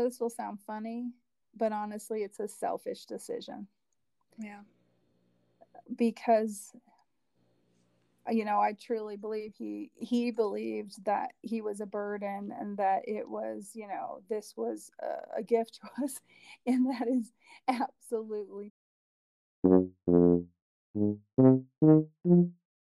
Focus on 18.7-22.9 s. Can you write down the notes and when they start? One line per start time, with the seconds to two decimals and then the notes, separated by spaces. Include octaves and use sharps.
19.64 F#2
20.07 F2
20.95 G#2
21.38 C3
21.82 D#3
22.26 F3